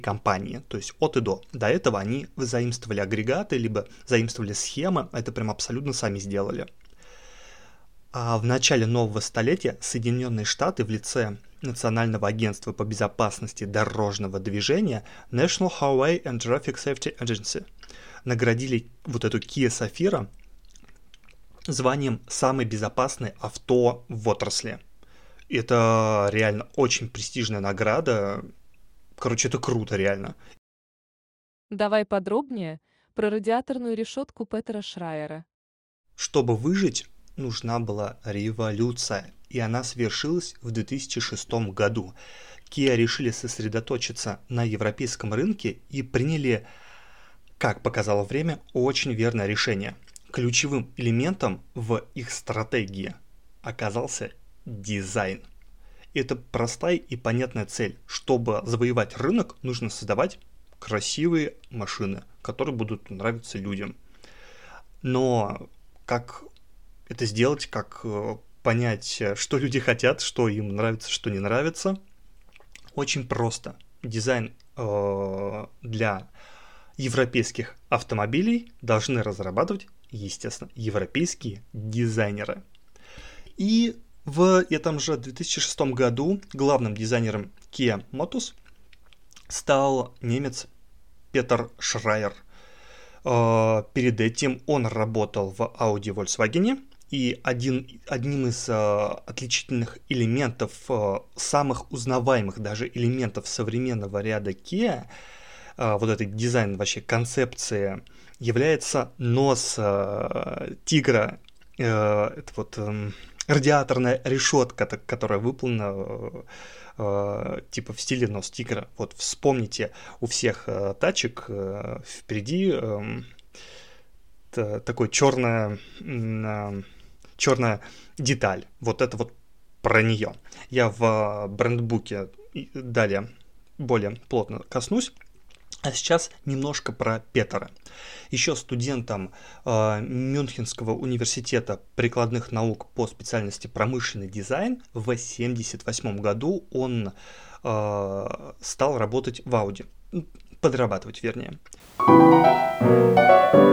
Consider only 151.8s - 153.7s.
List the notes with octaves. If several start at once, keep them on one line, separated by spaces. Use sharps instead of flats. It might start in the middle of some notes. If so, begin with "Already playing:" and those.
C#6
C#3 E3 B3 G5 B5
G5 B5
F#5 A#5
E5 G5
B2 F#3 A#3
D5 F#5
C#5 E5
D5
D3 G3 B3 C#5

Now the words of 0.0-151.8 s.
компании, то есть от и до. До этого они заимствовали агрегаты, либо заимствовали схемы, это прям абсолютно сами сделали. А в начале нового столетия Соединенные Штаты в лице Национального агентства по безопасности дорожного движения National Highway and Traffic Safety Agency наградили вот эту Kia Safira званием «Самое безопасное авто в отрасли». Это реально очень престижная награда. Короче, это круто, реально. Давай подробнее про радиаторную решетку Петера Шрайера. Чтобы выжить, нужна была революция, и она свершилась в 2006 году. Kia решили сосредоточиться на европейском рынке и приняли, как показало время, очень верное решение. Ключевым элементом в их стратегии оказался дизайн. Это простая и понятная цель. Чтобы завоевать рынок, нужно создавать красивые машины, которые будут нравиться людям. Но как это сделать, как э, понять, что люди хотят, что им нравится, что не нравится, очень просто. Дизайн э, для европейских автомобилей должны разрабатывать, естественно, европейские дизайнеры. И в этом же 2006 году главным дизайнером Kia Motors стал немец Петер Шрайер. Э, перед этим он работал в Audi Volkswagen, и один, одним из э, отличительных элементов, э, самых узнаваемых даже элементов современного ряда Kia, э, вот этой дизайн вообще концепции, является нос э, тигра. Э, это вот э, радиаторная решетка, которая выполнена э, типа в стиле нос тигра. Вот вспомните, у всех э, тачек э, впереди э, такой черная э, черная деталь. Вот это вот про нее. Я в брендбуке далее более плотно коснусь. А сейчас немножко про Петера. Еще студентом э, Мюнхенского университета прикладных наук по специальности промышленный дизайн в 1978 году он э, стал работать в Audi подрабатывать, вернее.